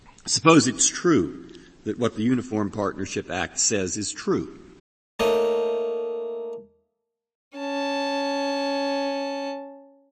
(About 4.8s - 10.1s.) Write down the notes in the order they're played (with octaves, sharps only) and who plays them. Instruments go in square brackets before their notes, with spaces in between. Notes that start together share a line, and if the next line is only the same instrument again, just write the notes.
[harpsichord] A3 A#3 D#4 C#5 D#5
[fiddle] C#4 A5